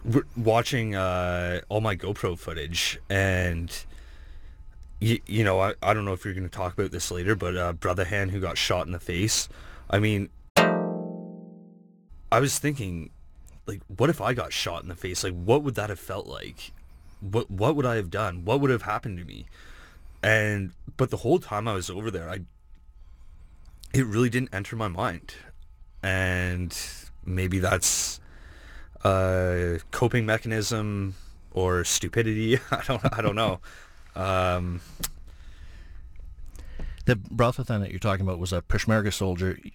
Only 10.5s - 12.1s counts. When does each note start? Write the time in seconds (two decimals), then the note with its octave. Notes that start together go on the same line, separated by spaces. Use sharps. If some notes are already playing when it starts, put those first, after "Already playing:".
10.56 F3 G3 A3 D#4 G4 A#4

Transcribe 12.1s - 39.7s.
I was thinking, like, what if I got shot in the face? Like, what would that have felt like? What what would I have done? What would have happened to me? And but the whole time I was over there, I it really didn't enter my mind, and maybe that's a coping mechanism or stupidity. I don't I don't know. Um, the Brotherhan that you're talking about was a Peshmerga soldier.